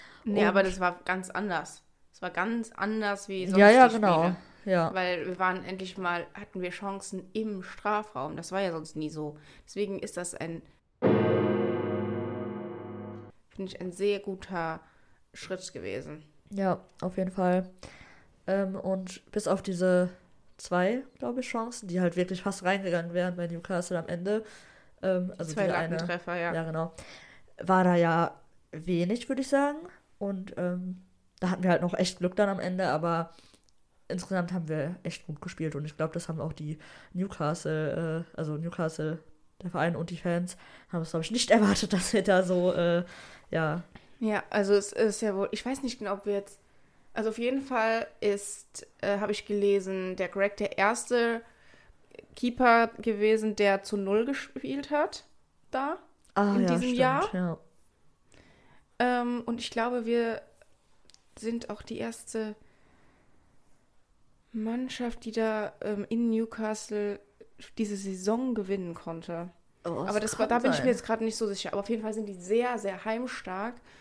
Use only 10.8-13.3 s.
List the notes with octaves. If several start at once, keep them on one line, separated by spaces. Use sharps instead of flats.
G#2 B2 D#3 F3 A3 B3